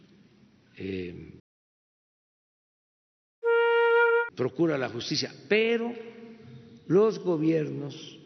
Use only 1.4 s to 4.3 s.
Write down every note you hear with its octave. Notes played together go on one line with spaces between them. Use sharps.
A#4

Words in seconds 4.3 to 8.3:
procura la justicia, pero los gobiernos